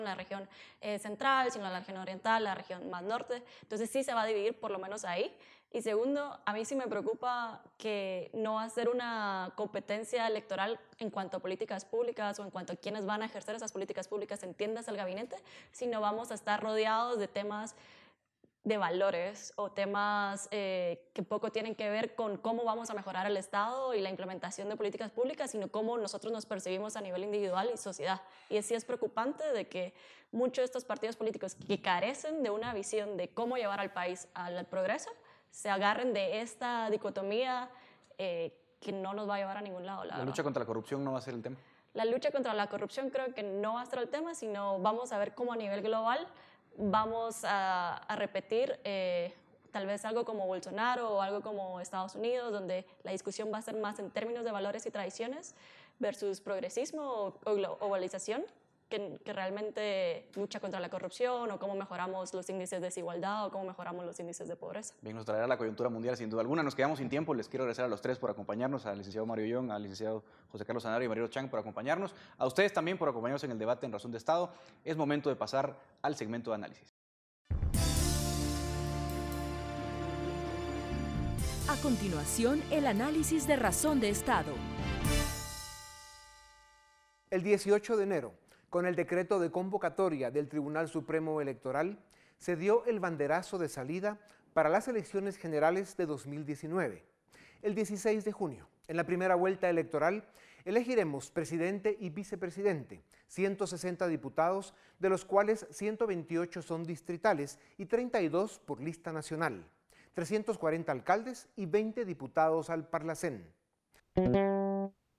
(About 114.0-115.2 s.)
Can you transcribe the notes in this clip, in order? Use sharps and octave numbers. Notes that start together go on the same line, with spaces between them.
F#3
B2
G3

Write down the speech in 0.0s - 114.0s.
la región eh, central, sino la región oriental, la región más norte. Entonces sí se va a dividir por lo menos ahí. Y segundo, a mí sí me preocupa que no va a ser una competencia electoral en cuanto a políticas públicas o en cuanto a quienes van a ejercer esas políticas públicas en tiendas al gabinete, sino vamos a estar rodeados de temas de valores o temas eh, que poco tienen que ver con cómo vamos a mejorar el Estado y la implementación de políticas públicas, sino cómo nosotros nos percibimos a nivel individual y sociedad. Y así es preocupante de que muchos de estos partidos políticos que carecen de una visión de cómo llevar al país al progreso, se agarren de esta dicotomía eh, que no nos va a llevar a ningún lado. La, la lucha contra la corrupción no va a ser el tema. La lucha contra la corrupción creo que no va a ser el tema, sino vamos a ver cómo a nivel global vamos a, repetir eh, tal vez algo como Bolsonaro o algo como Estados Unidos, donde la discusión va a ser más en términos de valores y tradiciones versus progresismo o globalización, que, que, realmente lucha contra la corrupción o cómo mejoramos los índices de desigualdad o cómo mejoramos los índices de pobreza. Bien, nos traerá la coyuntura mundial sin duda alguna. Nos quedamos sin tiempo. Les quiero agradecer a los tres por acompañarnos, al licenciado Mario Young, al licenciado José Carlos Sanario y Mario Chang por acompañarnos, a ustedes también por acompañarnos en el debate en Razón de Estado. Es momento de pasar al segmento de análisis. A continuación, el análisis de Razón de Estado. El 18 de enero, con el decreto de convocatoria del Tribunal Supremo Electoral, se dio el banderazo de salida para las elecciones generales de 2019. El 16 de junio, en la primera vuelta electoral, elegiremos presidente y vicepresidente, 160 diputados, de los cuales 128 son distritales y 32 por lista nacional, 340 alcaldes y 20 diputados al Parlacén.